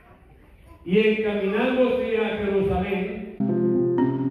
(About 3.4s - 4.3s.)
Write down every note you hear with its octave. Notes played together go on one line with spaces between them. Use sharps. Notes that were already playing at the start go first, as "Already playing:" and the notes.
Already playing: C3 G#3
F3
C3
C3 C#4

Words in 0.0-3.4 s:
y encaminándose a Jerusalén,